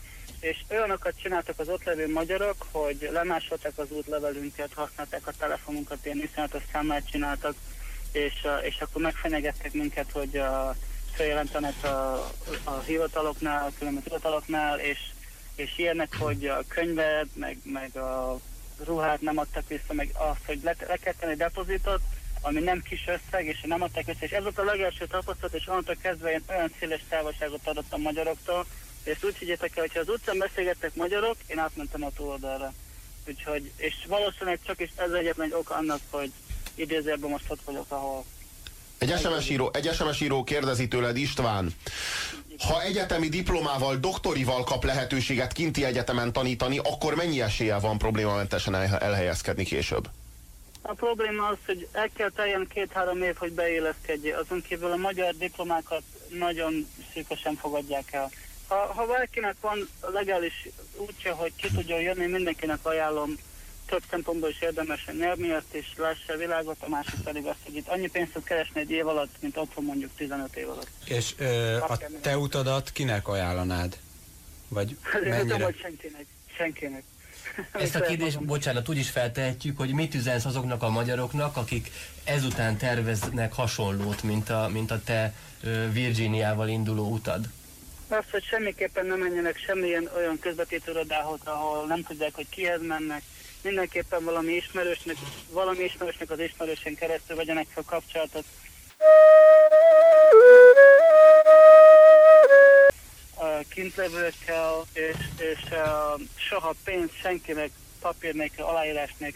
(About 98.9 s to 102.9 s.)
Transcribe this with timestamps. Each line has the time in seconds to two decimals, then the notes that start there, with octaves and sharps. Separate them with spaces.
99.02 D#5
99.71 D#5
99.81 E5
99.92 D#5
100.02 E5
100.12 D#5
100.32 A4
100.41 B4
100.75 C#5
100.99 E5
101.10 D#5
101.45 D#5
102.44 B4
102.49 C#5